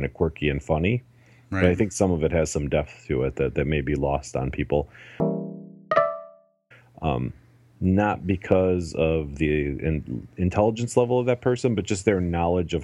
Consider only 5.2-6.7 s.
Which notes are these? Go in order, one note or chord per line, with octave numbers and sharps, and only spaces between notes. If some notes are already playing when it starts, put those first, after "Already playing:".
Already playing: E3 G3 A#3 C#4 E4
D#5
D5 E5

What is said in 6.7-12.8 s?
Um, not because of the in, intelligence level of that person, but just their knowledge of